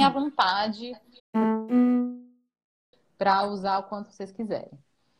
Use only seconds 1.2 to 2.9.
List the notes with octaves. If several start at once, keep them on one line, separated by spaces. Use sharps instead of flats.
A3
B3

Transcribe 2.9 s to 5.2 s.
para usar o quanto vocês quiserem.